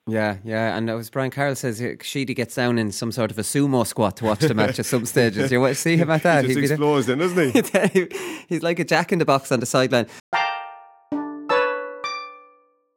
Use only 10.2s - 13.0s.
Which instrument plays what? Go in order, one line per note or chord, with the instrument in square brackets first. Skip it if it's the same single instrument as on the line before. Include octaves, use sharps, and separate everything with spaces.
[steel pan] F5 G5 A5 A#5 D6
D4
B4 C#5 A5 E6
D6